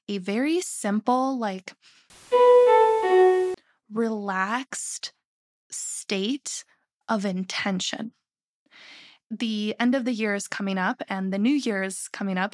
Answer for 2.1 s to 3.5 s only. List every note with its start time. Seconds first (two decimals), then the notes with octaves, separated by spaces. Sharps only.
2.32 B4
2.67 A4
3.03 F#4